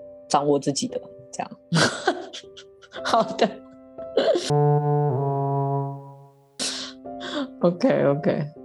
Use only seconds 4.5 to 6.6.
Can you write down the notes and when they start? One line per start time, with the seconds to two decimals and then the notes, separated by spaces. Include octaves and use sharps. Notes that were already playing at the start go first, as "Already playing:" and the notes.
Already playing: D3
4.80 D3
5.11 B2
5.18 C#3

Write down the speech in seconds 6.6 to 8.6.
，OK OK，